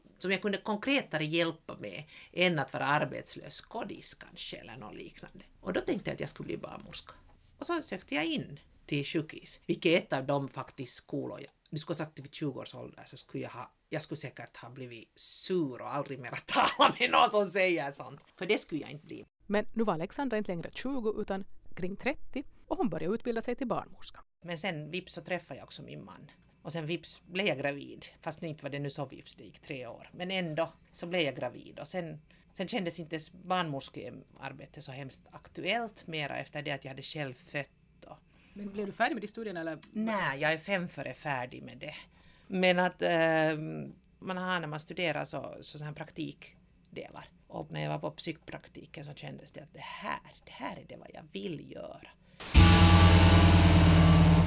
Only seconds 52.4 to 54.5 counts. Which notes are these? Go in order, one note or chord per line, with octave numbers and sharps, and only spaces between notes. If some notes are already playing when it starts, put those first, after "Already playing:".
G1 F2 D3 E3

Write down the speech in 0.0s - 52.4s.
som jag kunde konkretare hjälpa med än att vara arbetslös kodis kanske eller något liknande. Och då tänkte jag att jag skulle bli barnmorska. Och så sökte jag in till sjukhus, vilket är ett av de faktiskt skolor jag du skulle ha sagt vid 20 års ålder så skulle jag ha, jag skulle säkert ha blivit sur och aldrig mer tala med någon som säger sånt. För det skulle jag inte bli. Men nu var Alexandra inte längre 20 utan kring 30 och hon började utbilda sig till barnmorska. Men sen vips så träffade jag också min man. Och sen vips blev jag gravid. Fast inte var det nu så vips, det gick tre år. Men ändå så blev jag gravid och sen, sen kändes inte barnmorskearbete så hemskt aktuellt mera efter det att jag hade själv fött men blev du färdig med de studierna eller? Nej, jag är fem före färdig med det. Men att äh, man har när man studerar så, så, så här praktikdelar. Och när jag var på psykpraktiken så kändes det att det här, det här är det vad jag vill göra.